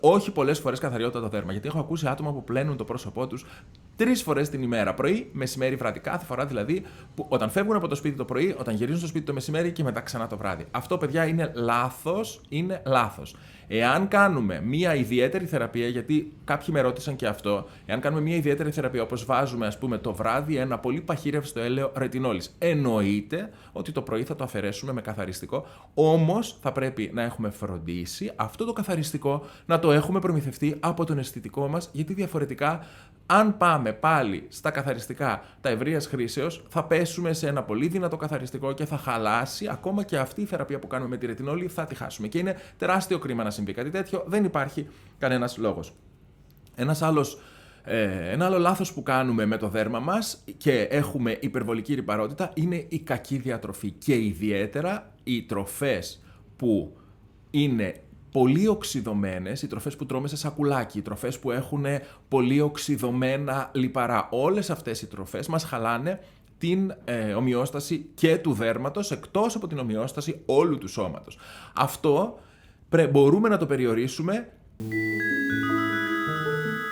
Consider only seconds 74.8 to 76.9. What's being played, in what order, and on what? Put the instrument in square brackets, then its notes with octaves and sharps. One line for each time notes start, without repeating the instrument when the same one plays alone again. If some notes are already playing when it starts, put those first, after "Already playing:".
Already playing: [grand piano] A2
[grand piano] E4 [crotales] B6
[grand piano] G#3
[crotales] G#6
[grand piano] C#4
[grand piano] A2 [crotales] F#6
[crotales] D#6
[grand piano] E4
[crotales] E6
[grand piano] G#3 [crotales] F#6
[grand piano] E4 [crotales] G#6
[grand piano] D#3
[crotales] E6
[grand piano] A4
A3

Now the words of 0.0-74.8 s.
Όχι πολλές φορές καθαριότητα το δέρμα. Γιατί έχω ακούσει άτομα που πλένουν το πρόσωπό τους τρεις φορές την ημέρα. Πρωί, μεσημέρι, βράδυ. Κάθε φορά δηλαδή που όταν φεύγουν από το σπίτι το πρωί, όταν γυρίζουν στο σπίτι το μεσημέρι και μετά ξανά το βράδυ. Αυτό, παιδιά, είναι λάθος. Είναι λάθος. Εάν κάνουμε μία ιδιαίτερη θεραπεία, γιατί κάποιοι με ρώτησαν και αυτό, εάν κάνουμε μία ιδιαίτερη θεραπεία, όπως βάζουμε, ας πούμε, το βράδυ ένα πολύ παχύρευστο έλαιο ρετινόλης, εννοείται ότι το πρωί θα το αφαιρέσουμε με καθαριστικό. Όμως θα πρέπει να έχουμε φροντίσει αυτό το καθαριστικό να το έχουμε προμηθευτεί από τον αισθητικό μας, γιατί διαφορετικά αν πάμε πάλι στα καθαριστικά τα ευρείας χρήσεως, θα πέσουμε σε ένα πολύ δυνατό καθαριστικό και θα χαλάσει ακόμα και αυτή η θεραπεία που κάνουμε με τη ρετινόλη, θα τη χάσουμε. Και είναι τεράστιο κρίμα να συμβεί κάτι τέτοιο, δεν υπάρχει κανένας λόγος. Ένας άλλος ε, ένα άλλο λάθος που κάνουμε με το δέρμα μας και έχουμε υπερβολική ρηπαρότητα είναι η κακή διατροφή και ιδιαίτερα οι τροφές που είναι πολύ οξυδωμένες, οι τροφές που τρώμε σε σακουλάκι, οι τροφές που έχουν πολύ οξυδωμένα λιπαρά. Όλες αυτές οι τροφές μας χαλάνε την ε, ομοιόσταση και του δέρματος εκτός από την ομοιόσταση όλου του σώματος. Αυτό μπορούμε να το περιορίσουμε